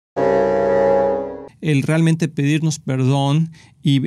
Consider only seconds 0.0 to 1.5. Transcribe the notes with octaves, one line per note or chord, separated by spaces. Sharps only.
C2 G2 C#3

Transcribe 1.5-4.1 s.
el realmente pedirnos perdón y